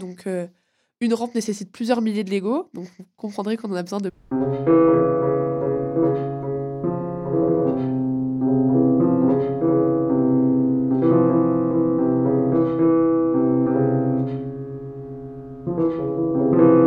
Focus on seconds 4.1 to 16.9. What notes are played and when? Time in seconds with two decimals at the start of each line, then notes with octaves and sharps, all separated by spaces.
4.31 C3
4.40 C#3
4.67 E3
4.88 C#3
4.94 E3
5.22 C#3
5.61 C#3
5.96 E3
6.03 C#3
6.43 C#3
6.84 F3
7.25 C#3
7.33 E3
7.41 C#3
7.48 E3
7.57 C#3
7.65 C3
8.41 C3
8.47 C#3
8.69 C#3
8.74 E3
9.00 F3
9.21 C3
9.28 C#3
9.61 E3
9.68 C#3
10.09 C3
10.91 C3
11.02 E3
11.11 F3
11.30 E3
11.71 E3
11.98 C3
12.25 C#3
12.52 E3
12.79 E3
13.34 C3
13.66 C3
13.74 C#3
15.67 F3
15.78 E3
15.98 C#3
16.18 E3
16.35 C3
16.39 C#3
16.53 F3
16.59 E3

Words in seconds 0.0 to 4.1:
Donc, euh, une rampe nécessite plusieurs milliers de Legos, donc vous comprendrez qu'on en a besoin de